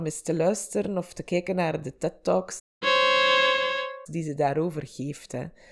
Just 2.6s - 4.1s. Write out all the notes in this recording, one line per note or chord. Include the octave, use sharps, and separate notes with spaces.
C5 C#5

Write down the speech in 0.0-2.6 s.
eens te luisteren of te kijken naar de TED-talks